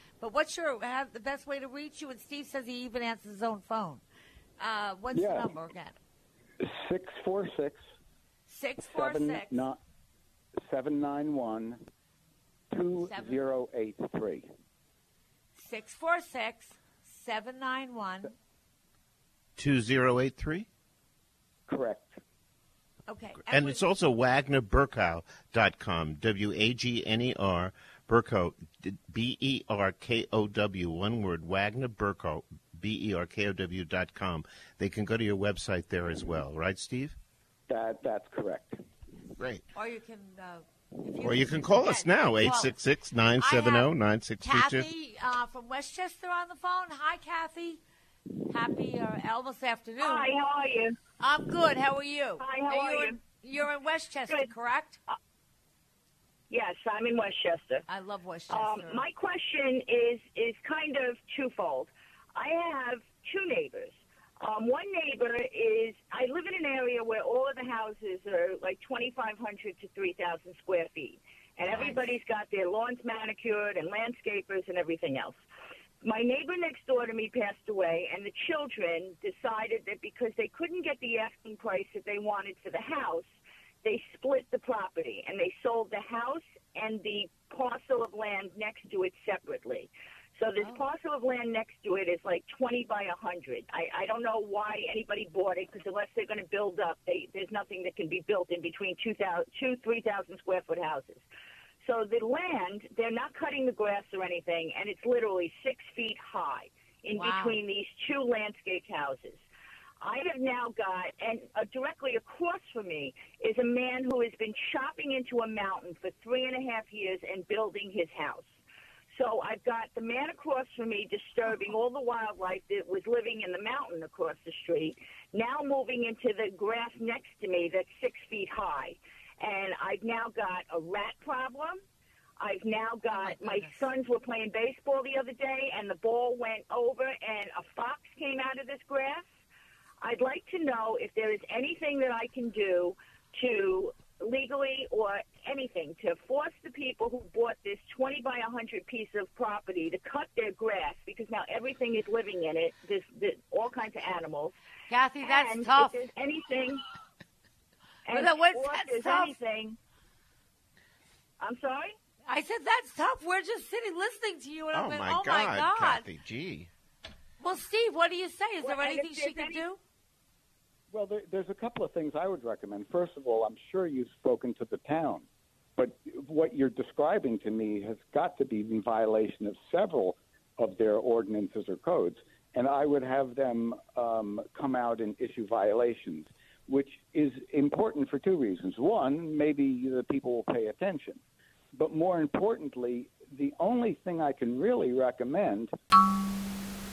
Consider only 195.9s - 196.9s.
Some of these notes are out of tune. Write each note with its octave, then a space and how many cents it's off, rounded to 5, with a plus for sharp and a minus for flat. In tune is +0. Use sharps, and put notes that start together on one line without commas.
G3 +5 C#6 +25 E6 +0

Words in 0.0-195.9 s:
But what's your have the best way to reach you? And Steve says he even answers his own phone. Uh, what's Yeah. the number again? Six four six Six four seven six. ni- seven nine one two zero eight three. Six four six seven nine one. 2083? Correct. Okay. And it's also WagnerBerkow.com. W A G N E R, Berkow, B E R K O W, one word, Wagner Berkow, B E R K O W dot com. They can go to your website there as well, right, Steve? That that's correct. Great. Or you can. Uh, if Or you can call us now, Call. 866 970 9622. Kathy uh, from Westchester on the phone. Hi, Kathy. Happy uh, almost afternoon. Hi, how are you? I'm good. How are you? Hi, how are you? you? In, you're in Westchester, correct? Yes, I'm in Westchester. I love Westchester. Um, my question is is kind of twofold. I have two neighbors. Um, one neighbor is I live in an area where all of the houses are like 2,500 to 3,000 square feet, and everybody's got their lawns manicured and landscapers and everything else. My neighbor next door to me passed away, and the children decided that because they couldn't get the asking price that they wanted for the house, they split the property and they sold the house and the parcel of land next to it separately. So this oh. parcel of land next to it is like 20 by 100. I, I don't know why anybody bought it because unless they're going to build up, they, there's nothing that can be built in between 2,000, 2, 3,000 square foot houses. So the land, they're not cutting the grass or anything, and it's literally six feet high in Wow. between these two landscaped houses. I have now got, and uh, directly across from me is a man who has been chopping into a mountain for three and a half years and building his house. So I've got the man across from me disturbing all the wildlife that was living in the mountain across the street, now moving into the grass next to me that's six feet high. And I've now got a rat problem. I've now oh, got my sons were playing baseball the other day and the ball went over and a fox came out of this grass. I'd like to know if there is anything that I can do to legally or anything to force the people who bought this 20 by 100 piece of property to cut their grass because now everything is living in it. There's, there's all kinds of animals. Kathy, that's and tough. If there's anything, Well, and that was- or if that's tough. anything, I'm sorry. I said that's tough. We're just sitting listening to you, and I'm Oh like, my oh God, my god. Kathy, gee. Well, Steve, what do you say? Is Well, there anything she can any- do? Well, there, there's a couple of things I would recommend. First of all, I'm sure you've spoken to the town, but what you're describing to me has got to be in violation of several of their ordinances or codes, and I would have them um, come out and issue violations, which is important for two reasons. One, maybe the people will pay attention, but more importantly, the only thing I can really recommend,